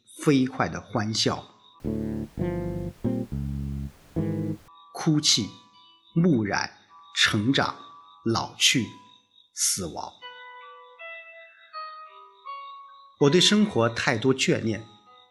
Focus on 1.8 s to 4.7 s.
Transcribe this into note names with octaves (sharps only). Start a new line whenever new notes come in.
D2 A2
G1 E3 F3
A#2 G3 C4
C#2
G#2 D#3 E3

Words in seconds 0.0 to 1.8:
飞快的欢笑、